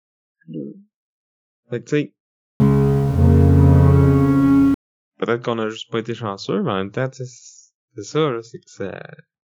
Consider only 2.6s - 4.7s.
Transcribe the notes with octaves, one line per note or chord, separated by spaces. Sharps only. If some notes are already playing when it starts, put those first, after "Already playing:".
Already playing: C#2 C#3 G#3
F2 C#3 A#3
C#4